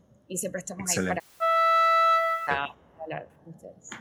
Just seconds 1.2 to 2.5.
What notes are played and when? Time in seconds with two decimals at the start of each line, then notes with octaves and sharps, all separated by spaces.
1.42 E5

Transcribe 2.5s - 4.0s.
ahí para hablar con ustedes.